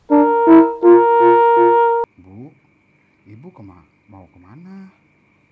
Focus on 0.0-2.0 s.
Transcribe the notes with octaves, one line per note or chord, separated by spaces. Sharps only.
D4 A#4
E4
F4 A#4
F4
F4